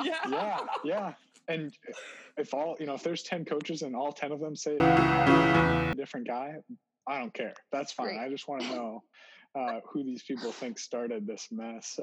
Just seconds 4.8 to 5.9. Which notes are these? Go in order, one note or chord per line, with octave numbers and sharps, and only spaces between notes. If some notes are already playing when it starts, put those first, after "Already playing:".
Already playing: C#2 C#3 E3 F#5
C#2
C#3 E3
E2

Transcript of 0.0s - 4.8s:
Yeah, yeah. And if all you know, if there's 10 coaches and all 10 of them say a